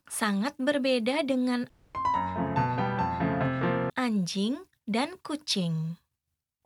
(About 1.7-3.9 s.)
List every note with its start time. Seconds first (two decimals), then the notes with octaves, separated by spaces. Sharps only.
1.95 C6
2.05 B5
2.14 F#2 A#5
2.36 C#3 F3 A3
2.56 B2 A5
2.78 G3 B3 G5
2.98 F2 A5
3.20 C#3 F3 A3
3.41 C3
3.61 F3 A#3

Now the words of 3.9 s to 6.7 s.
anjing dan kucing.